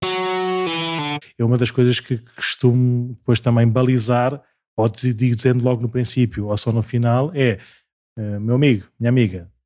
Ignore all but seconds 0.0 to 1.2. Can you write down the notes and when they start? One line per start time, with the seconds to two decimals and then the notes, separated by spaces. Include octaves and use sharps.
0.03 F#3
0.66 E3
0.98 D3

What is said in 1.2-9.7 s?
é uma das coisas que costumo depois também balizar, ou dizendo logo no princípio ou só no final, é meu amigo, minha amiga,